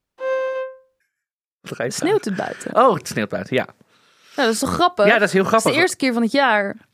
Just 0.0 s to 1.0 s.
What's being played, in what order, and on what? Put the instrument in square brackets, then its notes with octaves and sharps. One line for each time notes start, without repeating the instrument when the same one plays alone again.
[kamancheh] C5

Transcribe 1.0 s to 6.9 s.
sneeuwt het buiten. Oh, het sneeuwt buiten, ja. Nou, dat is toch grappig? Ja, dat is heel Het is grappig. de eerste keer van het jaar,